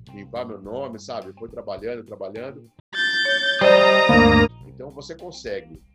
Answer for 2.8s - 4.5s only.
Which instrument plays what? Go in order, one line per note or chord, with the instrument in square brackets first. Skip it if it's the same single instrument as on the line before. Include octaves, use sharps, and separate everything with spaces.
[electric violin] G6 A6
[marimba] C#5
[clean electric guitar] G3 D#5 [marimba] C5 D5 [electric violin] A#5 D#6
[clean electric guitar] D2 [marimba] G2 [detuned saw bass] A#3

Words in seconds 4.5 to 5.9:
Então você consegue.